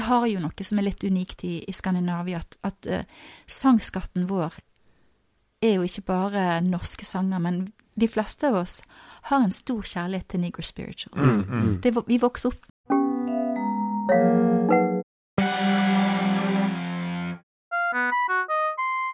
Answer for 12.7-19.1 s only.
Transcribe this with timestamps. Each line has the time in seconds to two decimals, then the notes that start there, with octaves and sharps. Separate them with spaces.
12.90 B3 C#4 G4
13.27 E5 F5
13.56 G#3 A#5
14.09 F3 F#3 A#3 G#4 C#5 F5
14.69 D#4 B4 F#5
15.38 F2 G3 F#5
17.72 F5
17.93 B3
18.12 B5
18.28 F#4
18.49 D#5
18.78 C6